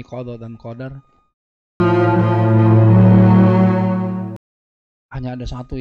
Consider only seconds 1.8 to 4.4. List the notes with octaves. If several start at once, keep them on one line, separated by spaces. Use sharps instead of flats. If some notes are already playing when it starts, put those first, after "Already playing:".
Already playing: A2 F3
F3
F3
F#3